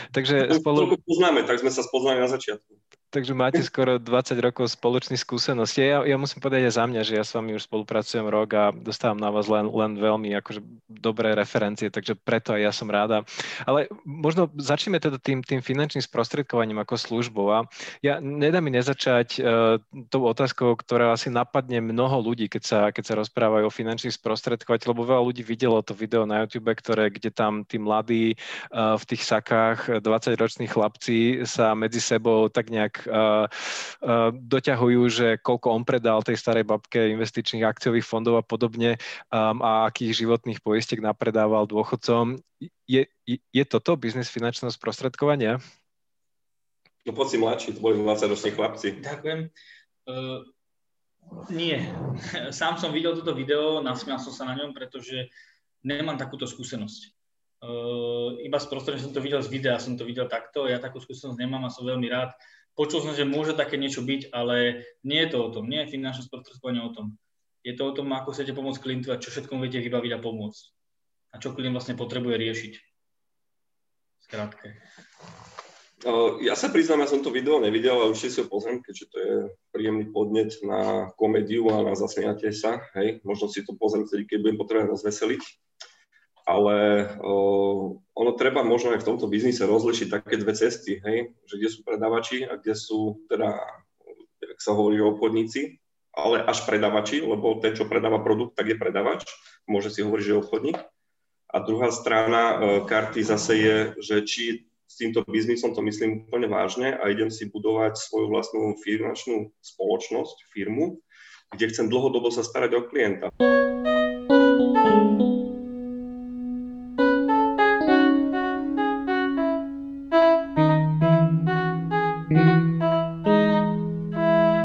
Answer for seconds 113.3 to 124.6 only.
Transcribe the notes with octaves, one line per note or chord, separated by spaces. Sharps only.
B3 C#5
D#5
C#4 B4
B3
A4
A3
G#3
B3
C#4 B4
A4
G#4
D#4
C#4 F#4
F#4
G#4
F#4
E4
E4
D#3 D#4
E3 E4
F#4
G#4
D#3
E3 F#4
E4
G#3 D#4
E4